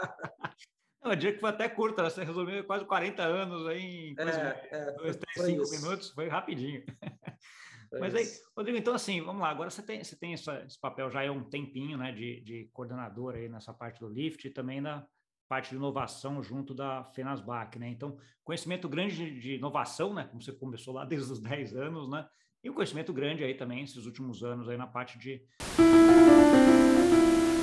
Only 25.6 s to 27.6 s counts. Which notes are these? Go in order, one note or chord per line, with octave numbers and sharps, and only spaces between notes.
E4
E4
F4
E4
D4
D4
C4
E4
F4
E4